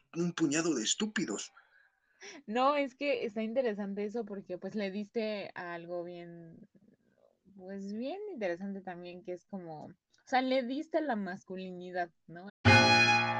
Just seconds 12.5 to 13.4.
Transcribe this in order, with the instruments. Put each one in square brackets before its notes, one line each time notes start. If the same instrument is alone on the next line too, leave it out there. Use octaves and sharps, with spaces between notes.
[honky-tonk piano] A#1 F#6 C7 [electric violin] G#5